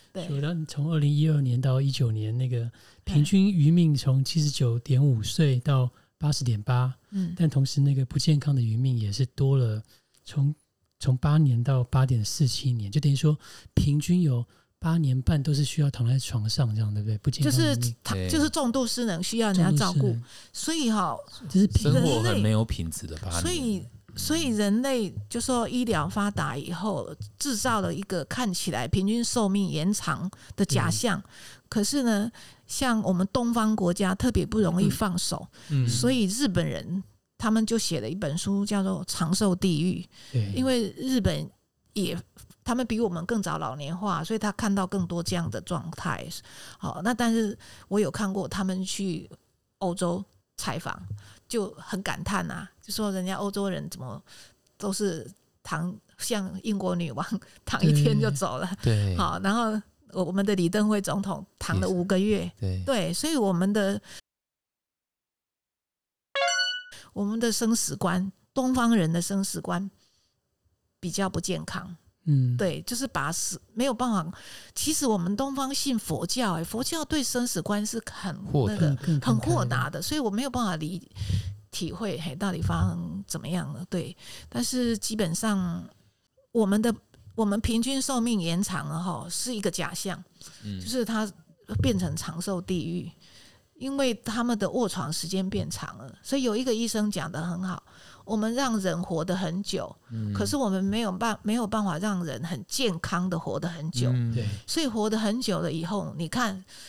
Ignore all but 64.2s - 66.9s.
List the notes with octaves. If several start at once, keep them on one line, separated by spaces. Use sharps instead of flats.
C#5
F5
F#6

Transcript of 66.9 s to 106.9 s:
我们的生死观，东方人的生死观比较不健康。嗯，对，就是把死没有办法。其实我们东方信佛教、哎，佛教对生死观是很豁那个很豁达的，所以我没有办法理体会，嘿，到底发生怎么样了？对，但是基本上我们的我们平均寿命延长了哈，是一个假象，嗯就是它变成长寿地狱。因为他们的卧床时间变长了，所以有一个医生讲的很好，我们让人活得很久，嗯。可是我们没有办没有办法让人很健康的活得很久，嗯。对，所以活得很久了以后，你看